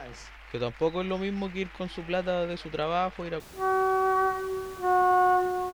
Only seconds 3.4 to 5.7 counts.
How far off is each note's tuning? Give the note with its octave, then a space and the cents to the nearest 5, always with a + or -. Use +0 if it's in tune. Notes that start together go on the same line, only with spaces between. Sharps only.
F#4 +40
F#4 -25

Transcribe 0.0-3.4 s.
Que tampoco es lo mismo que ir con su plata de su trabajo, ir a